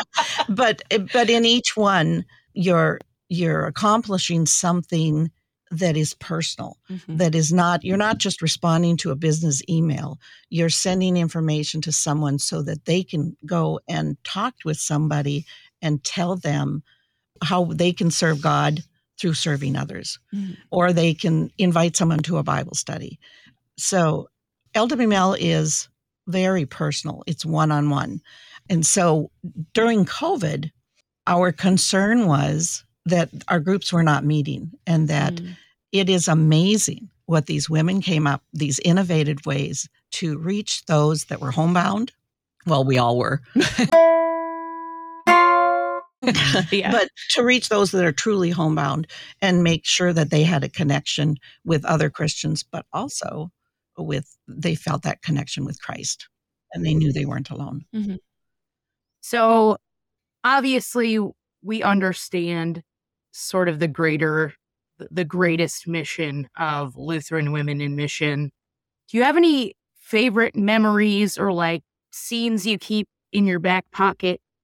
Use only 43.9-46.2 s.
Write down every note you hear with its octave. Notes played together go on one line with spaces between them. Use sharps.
E4
F4 C#5 F5 C6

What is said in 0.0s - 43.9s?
of, but but in each one, you're you're accomplishing something that is personal mm-hmm. that is not you're not just responding to a business email you're sending information to someone so that they can go and talk with somebody and tell them how they can serve god through serving others mm-hmm. or they can invite someone to a bible study so lwml is very personal. It's one on one. And so during COVID, our concern was that our groups were not meeting and that mm. it is amazing what these women came up, these innovative ways to reach those that were homebound. Well, we all were,